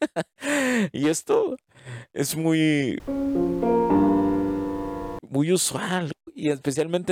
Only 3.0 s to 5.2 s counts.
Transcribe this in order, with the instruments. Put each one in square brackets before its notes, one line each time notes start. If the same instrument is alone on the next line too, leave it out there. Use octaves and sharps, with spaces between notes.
[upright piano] C#4
F3
A#3
G2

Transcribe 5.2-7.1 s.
muy usual. Y especialmente